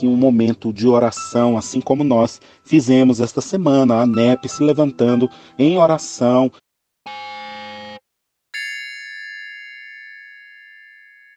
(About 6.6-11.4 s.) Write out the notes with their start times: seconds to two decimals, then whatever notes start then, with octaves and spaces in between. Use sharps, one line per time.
7.06 C5 G#5
8.54 G#6 A6 C7 C#7 F7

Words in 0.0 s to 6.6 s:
um momento de oração, assim como nós fizemos esta semana, a NEP se levantando em oração,